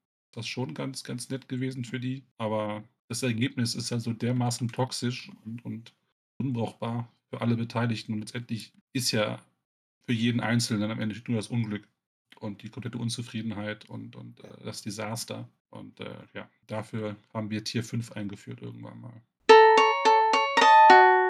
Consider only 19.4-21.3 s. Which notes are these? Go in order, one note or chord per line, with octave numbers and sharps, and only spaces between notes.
A4 A#5
C#5
A4
C#5
A#5
D#5 A5
F#4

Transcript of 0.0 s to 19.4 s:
ist das schon ganz, ganz nett gewesen für die. Aber das Ergebnis ist halt so dermaßen toxisch und, und unbrauchbar für alle Beteiligten. Und letztendlich ist ja für jeden Einzelnen am Ende nur das Unglück und die komplette Unzufriedenheit und, und äh, das Desaster. Und äh, ja, dafür haben wir Tier 5 eingeführt irgendwann mal.